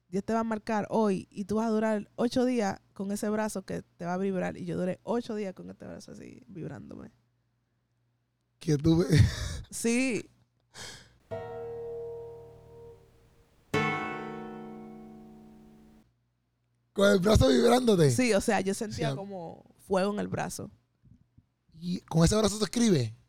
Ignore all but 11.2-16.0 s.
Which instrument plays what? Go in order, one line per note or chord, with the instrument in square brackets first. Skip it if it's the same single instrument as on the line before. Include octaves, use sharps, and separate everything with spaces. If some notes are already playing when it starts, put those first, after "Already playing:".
[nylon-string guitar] D#2 A#2 A#4 E5 F#5
[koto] D#3 F#3 A3 F#4 A4 B4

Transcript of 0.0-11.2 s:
Dios te va a marcar hoy y tú vas a durar ocho días con ese brazo que te va a vibrar. Y yo duré ocho días con este brazo así, vibrándome. Que tú... Sí,